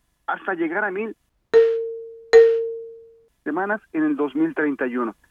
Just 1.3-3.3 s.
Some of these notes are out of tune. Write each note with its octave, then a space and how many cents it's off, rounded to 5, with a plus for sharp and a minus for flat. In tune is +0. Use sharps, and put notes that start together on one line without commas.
A#4 -40
A#4 -35